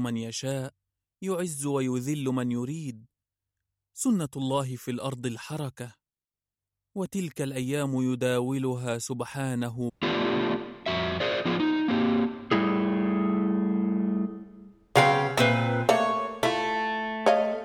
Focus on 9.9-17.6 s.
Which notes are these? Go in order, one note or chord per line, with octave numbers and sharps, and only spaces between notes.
A3 B3 D4 F4 G4
F2 F#4 E5
G#4 A#4 C5 D5
F3 B3 F4 G#4
D#4
A#3 C4 G4
G3 A3 E4 G#4
C#3 F#3 B3 C4 F5 G5
A#2 C4 E4 B4
A3 A#3 C#5
A3 E4 F4
C#5 D#5 F5